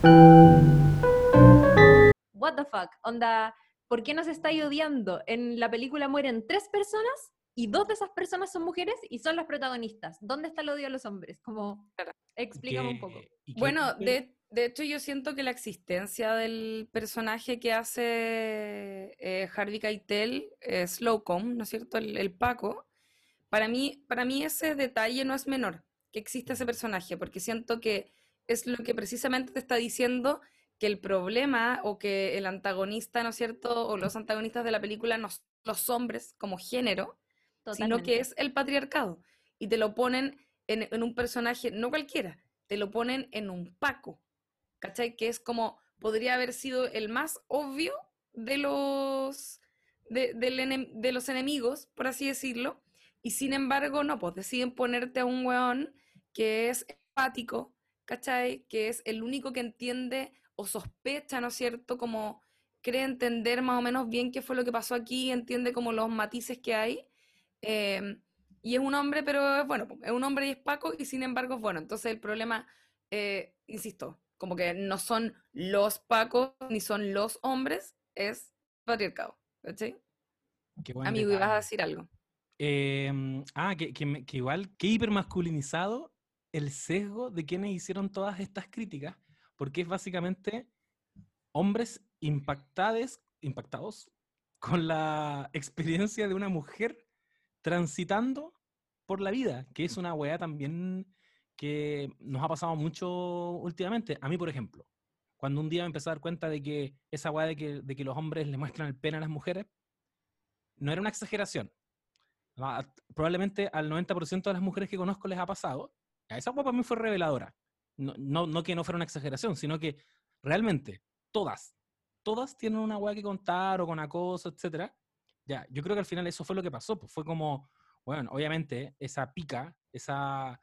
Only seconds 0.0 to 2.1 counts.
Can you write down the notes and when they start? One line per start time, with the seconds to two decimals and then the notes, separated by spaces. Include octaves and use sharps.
0.04 E3 G5 F#6
0.43 G1
1.03 B4
1.33 B1 D4 C5
1.63 C#5
1.76 G#1 G#4 A6 B6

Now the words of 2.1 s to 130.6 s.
What the fuck? Onda, ¿por qué nos estáis odiando? En la película mueren tres personas y dos de esas personas son mujeres y son las protagonistas. ¿Dónde está el odio a los hombres? Como, explícame un poco. Bueno, de, de hecho yo siento que la existencia del personaje que hace eh, Harvey Keitel, eh, Slocum, ¿no es cierto? El, el Paco, para mí, para mí ese detalle no es menor, que existe ese personaje, porque siento que es lo que precisamente te está diciendo que el problema o que el antagonista, ¿no es cierto? O los antagonistas de la película no son los hombres como género, sino que es el patriarcado. Y te lo ponen en, en un personaje, no cualquiera, te lo ponen en un Paco, ¿cachai? Que es como, podría haber sido el más obvio de los, de, los enemigos, por así decirlo, y sin embargo, no, pues deciden ponerte a un weón que es empático, ¿cachai? Que es el único que entiende o sospecha, ¿no es cierto? Como cree entender más o menos bien qué fue lo que pasó aquí, entiende como los matices que hay. eh, y es un hombre, pero es bueno, es un hombre y es Paco, y sin embargo bueno. Entonces el problema, eh, insisto, como que no son los Pacos ni son los hombres, es patriarcado. ¿cachai? Amigo, ibas a decir algo. Eh, ah, que, que igual, que hipermasculinizado el sesgo de quienes hicieron todas estas críticas, porque es básicamente hombres impactados, impactados con la experiencia de una mujer transitando por la vida, que es una weá también que nos ha pasado mucho últimamente. A mí, por ejemplo, cuando un día me empecé a dar cuenta de que esa weá de que, de que los hombres le muestran el pene a las mujeres, no era una exageración. Ah, Probablemente al 90% de las mujeres que conozco les ha pasado. A esa weá para mí fue reveladora. No, no, no que no fuera una exageración, sino que realmente todas, todas tienen una weá que contar o con acoso, etcétera. Ya, yo creo que al final eso fue lo que pasó. Pues fue como, bueno, obviamente esa pica, esa,